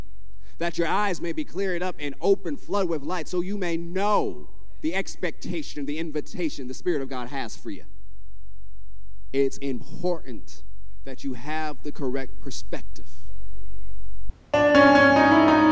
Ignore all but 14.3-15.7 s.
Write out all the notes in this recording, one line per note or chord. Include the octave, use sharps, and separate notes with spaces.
D4
C#4
C#4
D#4
E4
D#4